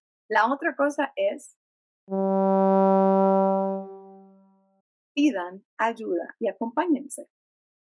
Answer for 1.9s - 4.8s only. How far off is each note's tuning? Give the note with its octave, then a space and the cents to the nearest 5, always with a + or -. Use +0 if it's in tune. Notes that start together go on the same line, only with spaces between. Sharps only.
G3 -25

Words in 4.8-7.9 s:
pidan ayuda y acompáñense.